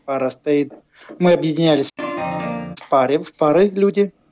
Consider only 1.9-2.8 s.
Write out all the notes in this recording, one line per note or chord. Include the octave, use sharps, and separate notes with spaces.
D4 F4
F2 D3 F3 C4 D#4
D#4
A#3 D4